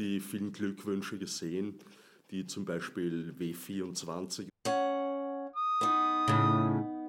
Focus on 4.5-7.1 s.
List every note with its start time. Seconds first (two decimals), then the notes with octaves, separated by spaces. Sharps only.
4.65 C#4 F#5
5.56 D#6
5.81 B3 D#4
6.28 A2 C#3